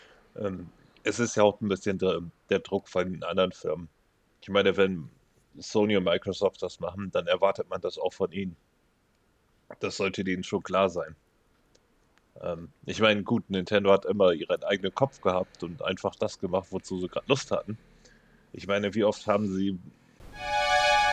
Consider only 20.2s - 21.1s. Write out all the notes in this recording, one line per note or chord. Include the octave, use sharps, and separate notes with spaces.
D5 F#5 G#5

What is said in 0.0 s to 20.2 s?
Ähm, es ist ja auch ein bisschen der, der Druck von den anderen Firmen. Ich meine, wenn Sony und Microsoft das machen, dann erwartet man das auch von ihnen. Das sollte denen schon klar sein. Ähm, ich meine, gut, Nintendo hat immer ihren eigenen Kopf gehabt und einfach das gemacht, wozu sie gerade Lust hatten. Ich meine, wie oft haben sie